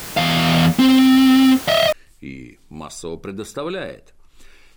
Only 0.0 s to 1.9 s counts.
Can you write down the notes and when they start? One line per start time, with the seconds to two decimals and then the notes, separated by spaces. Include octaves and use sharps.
0.17 E2 F5
0.79 C4
1.68 D#5 E5